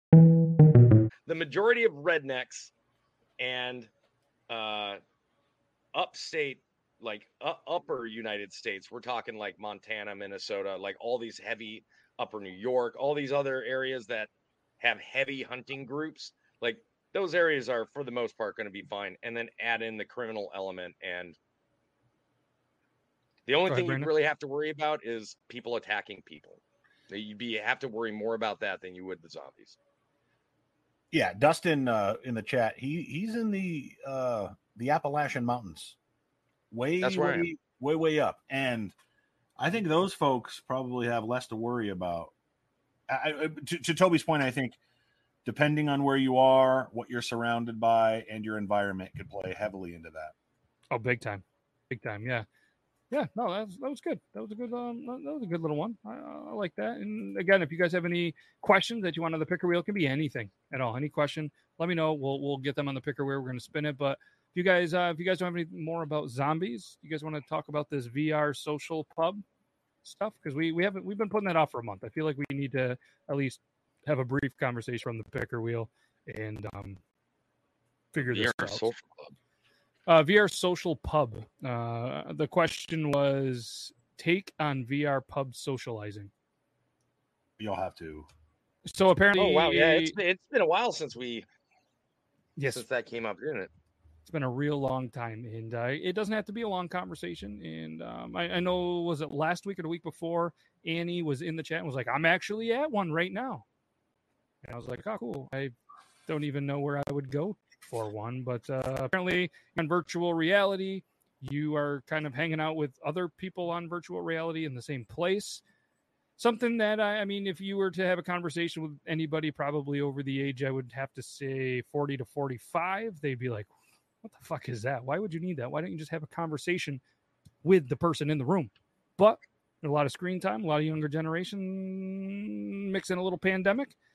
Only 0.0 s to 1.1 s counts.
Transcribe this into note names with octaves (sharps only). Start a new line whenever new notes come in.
E3
D#3
B2
A2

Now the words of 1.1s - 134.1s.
the majority of rednecks and uh, upstate, like uh, upper United States, we're talking like Montana, Minnesota, like all these heavy upper New York, all these other areas that have heavy hunting groups, like those areas are for the most part going to be fine. And then add in the criminal element and the only Go ahead, thing you Brandon. really have to worry about is people attacking people. You'd be have to worry more about that than you would the zombies. Yeah, Dustin uh, in the chat. He he's in the uh, the Appalachian Mountains, way That's where way, way way up, and I think those folks probably have less to worry about. I, I- to, to Toby's point, I think depending on where you are, what you're surrounded by, and your environment could play heavily into that. Oh, big time, big time. Yeah, yeah. No, that was, that was good. That was a good. Um, that was a good little one. I, I like that. And again, if you guys have any questions that you want on the picker wheel, it can be anything at all. Any question, let me know. We'll we'll get them on the picker wheel. We're going to spin it. But if you guys, uh, if you guys don't have any more about zombies, you guys want to talk about this VR social pub stuff because we we haven't we've been putting that off for a month. I feel like we need to at least have a brief conversation from the picker wheel and um figure this VR out. social club. Uh, VR social pub. Uh, the question was take on VR pub socializing. You'll have to. So apparently, Oh wow, yeah, it's been, it's been a while since we yes, since that came up, didn't it? it's been a real long time, and uh, it doesn't have to be a long conversation. And um, I, I know was it last week or the week before? Annie was in the chat and was like, "I'm actually at one right now," and I was like, "Oh, cool." I don't even know where I would go for one, but uh, apparently on virtual reality, you are kind of hanging out with other people on virtual reality in the same place. Something that I, I mean, if you were to have a conversation with anybody, probably over the age, I would have to say 40 to 45, they'd be like, what the fuck is that? Why would you need that? Why don't you just have a conversation with the person in the room? But a lot of screen time, a lot of younger generation mixing a little pandemic.